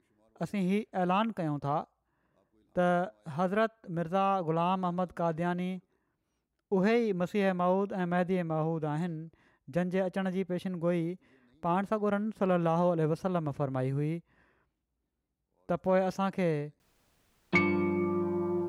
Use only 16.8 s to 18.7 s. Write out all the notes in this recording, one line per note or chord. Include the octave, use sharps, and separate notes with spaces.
G2 F3 D6 C#7